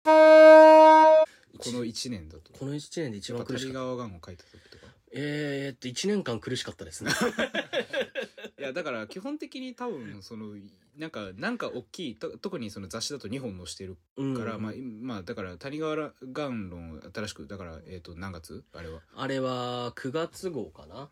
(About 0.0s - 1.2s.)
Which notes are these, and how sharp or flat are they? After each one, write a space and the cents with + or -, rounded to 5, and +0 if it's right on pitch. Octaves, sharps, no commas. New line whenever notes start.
D#4 +15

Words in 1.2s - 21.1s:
この1年だと。この1年で一番苦しかった。谷川がんを書いた時とか？えーっと、1年間苦しかったですね。いやだから基本的に多分その なんかなんか大きいと特にその雑誌だと2本載してるうん。から、まあ、いまあだから谷川岩論新しくだからえっ、と何月？あれは。あれは9月号かな。